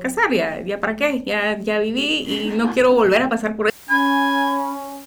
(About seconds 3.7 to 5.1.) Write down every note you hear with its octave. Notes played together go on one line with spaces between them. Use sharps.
C#4 G#5 B5